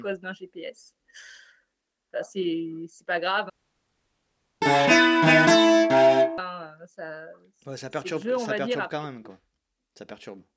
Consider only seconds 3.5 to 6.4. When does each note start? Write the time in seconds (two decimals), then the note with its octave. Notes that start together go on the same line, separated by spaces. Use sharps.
4.62 C#3 A4
4.87 B3 E4
5.22 D#3 B3
5.47 A3 E4
5.90 C3